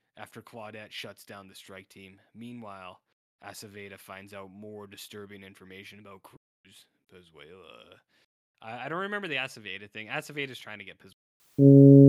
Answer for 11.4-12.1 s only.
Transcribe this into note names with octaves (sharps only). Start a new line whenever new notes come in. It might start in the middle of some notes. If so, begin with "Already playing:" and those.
C#3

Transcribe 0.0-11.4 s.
after Claudette shuts down the strike team. Meanwhile, Aceveda finds out more disturbing information about Cruz Pezuela. I, I don't remember the Aceveda thing. Aceveda's trying to get Pezuela.